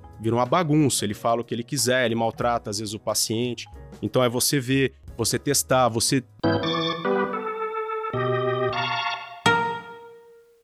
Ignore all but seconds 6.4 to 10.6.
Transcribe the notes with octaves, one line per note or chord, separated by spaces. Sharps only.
G#2 E3 B3 C#4 E4 G6
E3 C#6 D6 A6
G3 B3 G4 B4
A4
B2 G4 D#5
F5 A5 A#5 C#6
A#4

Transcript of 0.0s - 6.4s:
Vira uma bagunça, ele fala o que ele quiser, ele maltrata às vezes o paciente. Então é você ver, você testar, você